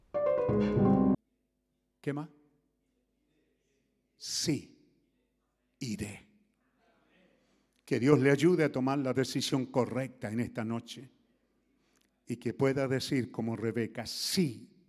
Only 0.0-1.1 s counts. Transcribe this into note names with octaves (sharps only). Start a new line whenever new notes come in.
D5
C5
B4
B1 G#3 G#4
B2 G3
C4 C5